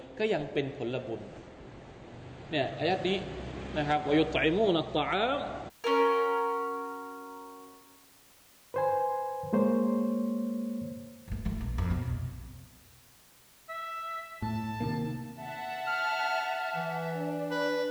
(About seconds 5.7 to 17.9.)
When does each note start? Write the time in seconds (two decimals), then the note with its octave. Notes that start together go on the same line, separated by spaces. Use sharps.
5.84 C#4 F#4 A#4
8.74 B4 C5 G#5
9.53 G#3 A#3 C5 C#5
11.28 G2 A3
11.45 E3 A3
11.61 A#1
11.78 F2
11.90 B1 C3
13.69 E5
14.42 A2 A5
14.80 C3 D#3 A#3
15.39 E5 F#5 A5
15.87 F6
16.75 E3
17.14 D4
17.51 B4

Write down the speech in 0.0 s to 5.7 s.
ก็ยังเป็นผลบุญเนี่ยอายัดนี้ นะครับويطعمون الطعام